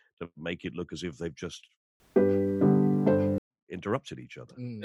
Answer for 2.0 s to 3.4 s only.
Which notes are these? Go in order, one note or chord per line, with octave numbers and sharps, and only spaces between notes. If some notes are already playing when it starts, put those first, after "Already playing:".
G2 G4 B4
D3 G3 B3
G2 A4 C5